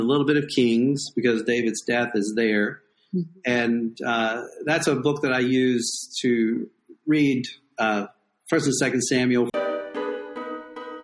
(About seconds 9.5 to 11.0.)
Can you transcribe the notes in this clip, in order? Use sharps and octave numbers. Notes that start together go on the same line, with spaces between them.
D#4 G4 B4 D5
D4 G#4 B4
D#4 B4
D#4 B4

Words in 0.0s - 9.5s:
little bit of Kings because David's death is there, mm-hmm. and that's a book that I use to read First and Second Samuel